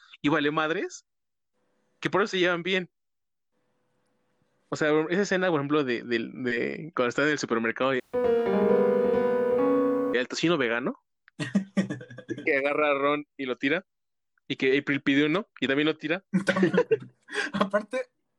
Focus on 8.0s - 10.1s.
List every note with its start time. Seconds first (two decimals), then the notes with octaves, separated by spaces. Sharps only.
8.14 B3
8.24 A#3
8.46 G3
8.53 G#3
8.62 A#3
8.69 B3
9.04 A#3
9.14 B3
9.51 B3
9.58 C#4